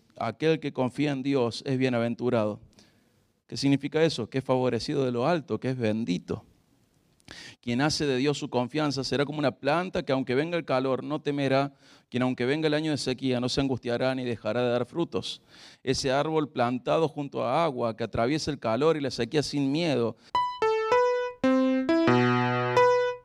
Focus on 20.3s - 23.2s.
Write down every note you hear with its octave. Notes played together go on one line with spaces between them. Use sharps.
B5
A4
B4
C4
E4
B2
B4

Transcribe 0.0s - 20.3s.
aquel que confía en Dios es bienaventurado. ¿Qué significa eso? Que es favorecido de lo alto, que es bendito. Quien hace de Dios su confianza será como una planta que aunque venga el calor no temerá, quien aunque venga el año de sequía no se angustiará ni dejará de dar frutos. Ese árbol plantado junto a agua que atraviesa el calor y la sequía sin miedo,